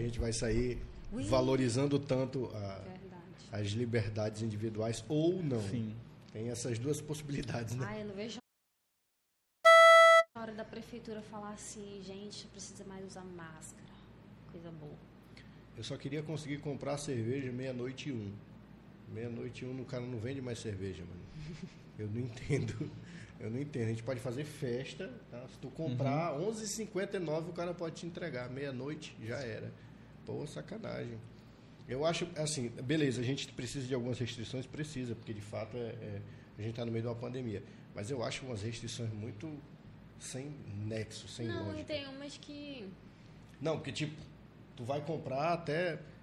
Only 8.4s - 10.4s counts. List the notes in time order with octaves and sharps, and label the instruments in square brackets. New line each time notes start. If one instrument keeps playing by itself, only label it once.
[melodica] E5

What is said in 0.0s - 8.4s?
gente vai sair Ui. valorizando tanto a, as liberdades individuais ou não. Sim. Tem essas duas possibilidades, né? Ah, eu não vejo